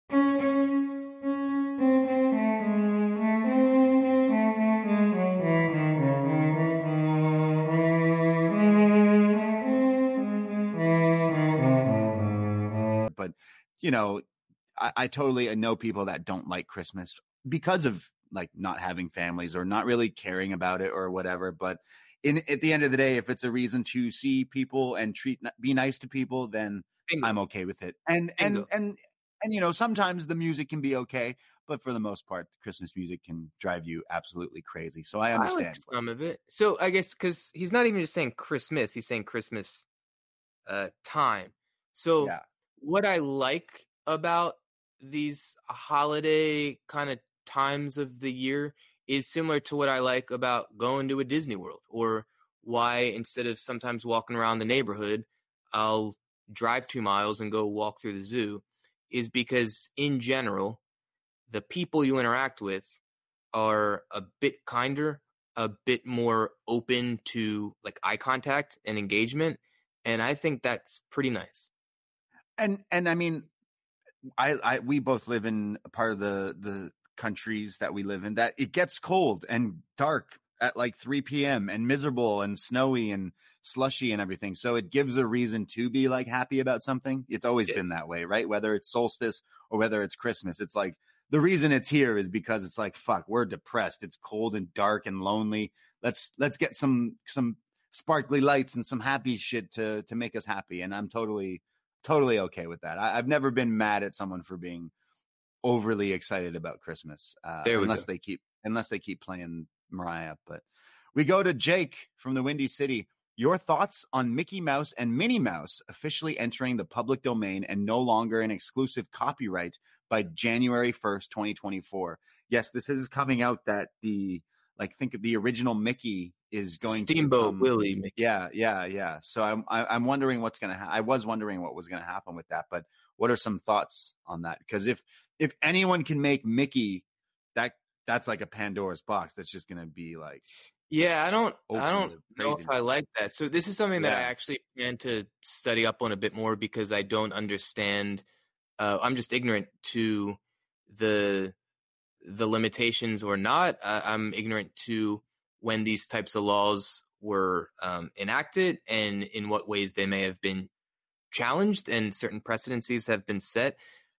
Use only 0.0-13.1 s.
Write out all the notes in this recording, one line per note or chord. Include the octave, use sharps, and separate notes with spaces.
C#4
C#4
C#4
C4
C4
A3
G#3
A3
C4
C4
A3
A3
G#3
F#3
E3
D#3
C#3
D#3
E3
D#3
E3
G#3
A3
C4
G#3
G#3
E3
D#3
C3
A2
G#2
A2